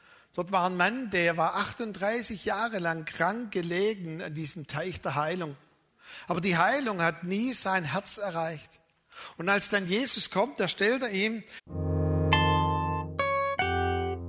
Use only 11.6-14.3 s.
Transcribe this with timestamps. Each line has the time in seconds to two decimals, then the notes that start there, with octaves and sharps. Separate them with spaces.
11.70 F2 D#3
12.33 A5 C6
13.19 C#5
13.59 F2 G4 F#5